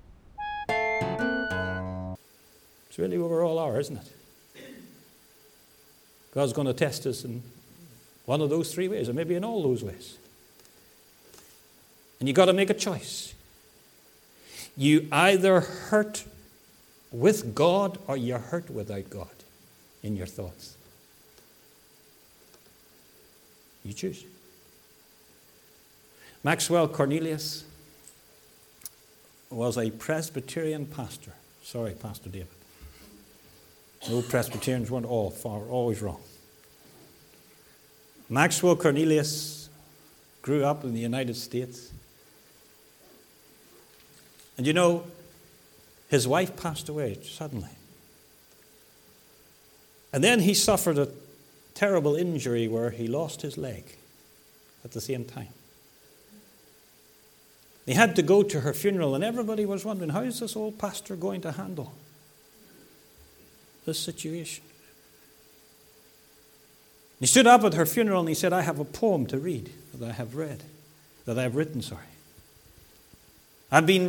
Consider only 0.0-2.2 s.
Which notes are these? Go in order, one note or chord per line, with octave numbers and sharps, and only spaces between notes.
G#5
A3 F5 C7
C#3 F3 F#3
A#3 C4 F#6
F#2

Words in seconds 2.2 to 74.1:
It's really where we all are, isn't it? God's going to test us in one of those three ways, or maybe in all those ways. And you've got to make a choice. You either hurt with God or you hurt without God in your thoughts. You choose. Maxwell Cornelius was a Presbyterian pastor. Sorry, Pastor David. No Presbyterians weren't all far, always wrong. Maxwell Cornelius grew up in the United States. And you know, his wife passed away suddenly. And then he suffered a terrible injury where he lost his leg at the same time. He had to go to her funeral, and everybody was wondering how is this old pastor going to handle this situation. He stood up at her funeral and he said, I have a poem to read that I have read, that I have written, sorry. I've been